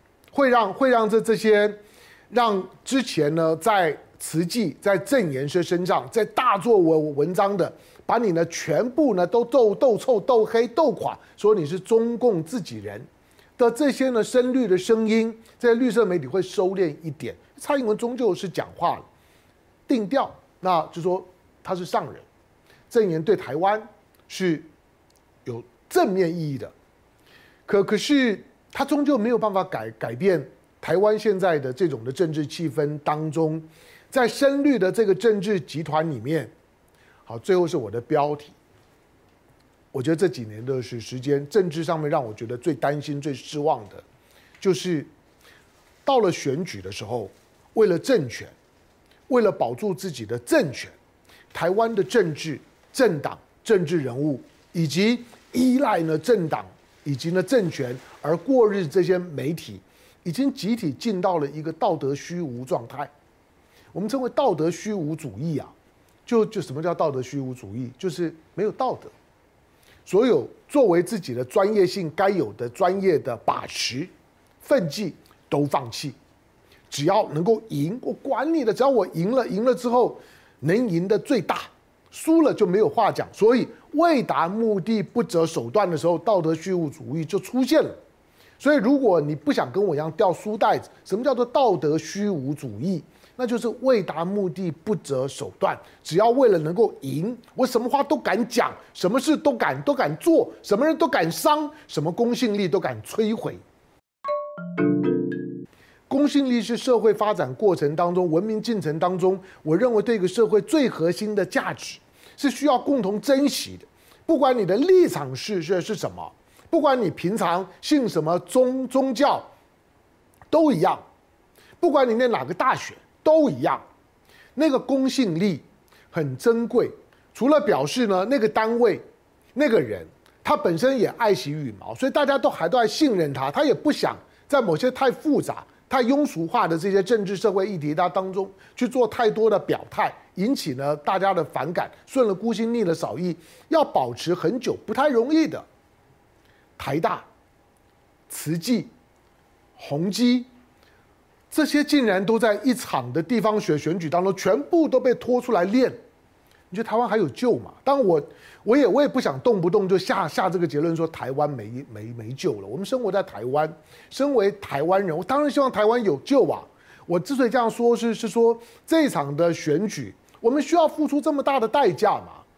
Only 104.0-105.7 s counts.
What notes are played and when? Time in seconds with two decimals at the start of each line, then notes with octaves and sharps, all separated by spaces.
104.24 D5 C#6
104.58 F3
104.78 C3 D#3 F#3 D4 F4 A4
105.04 C4 F4 A4 A#4
105.32 G#6